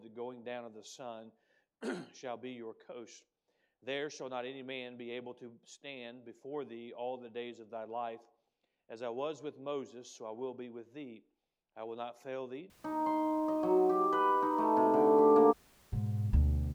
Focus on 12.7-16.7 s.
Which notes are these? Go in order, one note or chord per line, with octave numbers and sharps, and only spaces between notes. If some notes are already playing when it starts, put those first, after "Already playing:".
D#4
C6
D#5
F#3
G4
B4
D#4
A3
C3
D3
G4
A#3
G#2 B2
D2 B2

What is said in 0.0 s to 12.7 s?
the going down of the sun shall be your coast. There shall not any man be able to stand before thee all the days of thy life. As I was with Moses, so I will be with thee. I will not fail thee